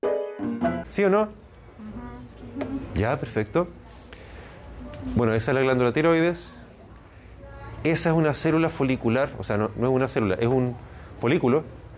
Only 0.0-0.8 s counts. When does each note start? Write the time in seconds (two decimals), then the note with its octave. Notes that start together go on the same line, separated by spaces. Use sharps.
0.03 G#4 A4 B4 D5 D#5
0.39 G2 A#2
0.61 E2 B2 F3 E4 E5 F#6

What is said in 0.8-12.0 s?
¿Sí o no? Ya, perfecto. Bueno, esa es la glándula tiroides. Esa es una célula folicular, o sea, no, no es una célula, es un folículo